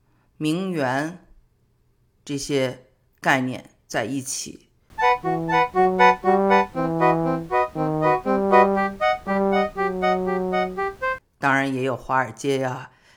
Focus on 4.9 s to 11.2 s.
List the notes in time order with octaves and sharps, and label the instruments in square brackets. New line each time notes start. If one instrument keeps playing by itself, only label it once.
[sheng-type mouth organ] B4 F#5 A5
[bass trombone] E3 [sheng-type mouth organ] F#4
[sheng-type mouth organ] B4 F#5 A5
[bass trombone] F#3 [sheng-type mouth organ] F#4
[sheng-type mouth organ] B4 F#5 A5
[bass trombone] G3 [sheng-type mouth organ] F#4
[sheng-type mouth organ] B4 F#5 A5
[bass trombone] E3 [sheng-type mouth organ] C4
[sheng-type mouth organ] F#4 B4 D#5
C4
F#4 B4 D#5
[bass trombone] D#3 [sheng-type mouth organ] C4
[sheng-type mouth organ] F#4 B4 D#5
[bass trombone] G3 [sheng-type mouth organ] C4
[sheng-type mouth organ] F#4 B4 D#5
G4
D#5 F#5
[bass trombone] G3 [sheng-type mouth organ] G4
[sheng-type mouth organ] D#5 F#5
[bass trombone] F#3 [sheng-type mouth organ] G4
[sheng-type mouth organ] D#5 F#5
G4
D#5 F#5
G4
C5